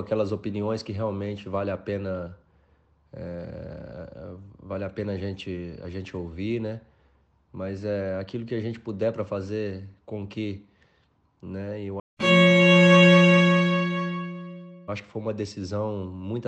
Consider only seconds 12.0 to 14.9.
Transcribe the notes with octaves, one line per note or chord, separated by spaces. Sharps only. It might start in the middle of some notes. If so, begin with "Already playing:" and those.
F3 C#5